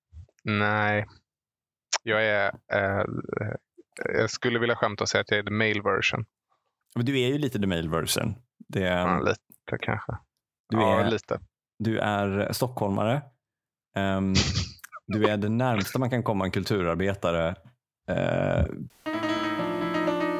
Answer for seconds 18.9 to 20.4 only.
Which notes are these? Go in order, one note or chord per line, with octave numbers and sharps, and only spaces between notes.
D#4
A2 E4
D#4
E4
A2
D#4
F3 D4
F3 E4
D#4
F3 D4
D#4